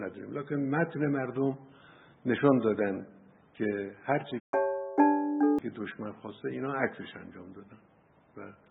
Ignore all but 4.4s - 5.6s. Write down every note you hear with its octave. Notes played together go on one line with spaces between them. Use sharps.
G4 C#5 E5 A5 C#6
D4 G4 B4 D5 A5
D4 A4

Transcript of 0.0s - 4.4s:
نداریم. لکن متن مردم نشان دادن که هرچی